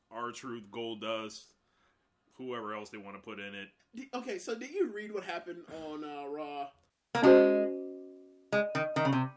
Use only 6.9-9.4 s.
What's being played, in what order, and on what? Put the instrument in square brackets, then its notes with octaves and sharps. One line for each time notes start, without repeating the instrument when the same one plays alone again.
[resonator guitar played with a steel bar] A#3
[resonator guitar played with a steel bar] G#3 [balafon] C#4 F#4 C5
[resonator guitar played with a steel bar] G#3
D#3
D#3
C#3
C3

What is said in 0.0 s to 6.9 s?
R Truth, Gold Dust, whoever else they want to put in it. Okay, so did you read what happened on uh, Raw